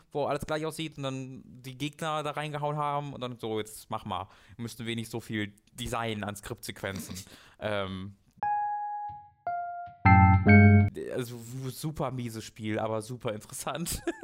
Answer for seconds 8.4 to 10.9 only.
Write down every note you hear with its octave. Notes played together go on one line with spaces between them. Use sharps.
G#5
F5
F#2 A2 G5 A5 E6 C7
G2 G#3 F5 G6 C#7